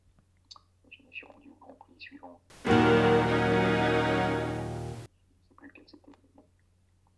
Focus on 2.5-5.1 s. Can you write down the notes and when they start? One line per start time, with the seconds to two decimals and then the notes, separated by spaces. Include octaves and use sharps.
2.67 D#2 A#2 D#3 F#3 G3 A#4 F#5
3.28 C#4 D#4